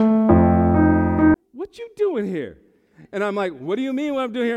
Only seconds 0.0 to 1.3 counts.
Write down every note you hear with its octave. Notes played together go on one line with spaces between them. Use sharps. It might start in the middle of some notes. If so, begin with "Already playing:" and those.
Already playing: A3
F2
D#4
D#4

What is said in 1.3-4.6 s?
what you doing here? And I'm like, What do you mean what I'm doing here?